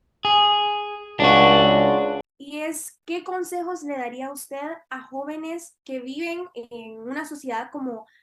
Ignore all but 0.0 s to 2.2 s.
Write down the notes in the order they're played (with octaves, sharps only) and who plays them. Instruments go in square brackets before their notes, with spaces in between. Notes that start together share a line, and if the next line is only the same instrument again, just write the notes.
[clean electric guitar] G#4
[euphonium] C#2 [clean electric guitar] D4 F#4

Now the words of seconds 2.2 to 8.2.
y es qué consejos le daría usted a jóvenes que viven en una sociedad como